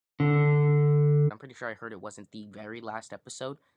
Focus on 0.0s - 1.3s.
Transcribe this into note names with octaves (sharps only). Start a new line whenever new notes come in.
D3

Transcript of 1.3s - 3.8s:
I'm pretty sure I heard it wasn't the very last episode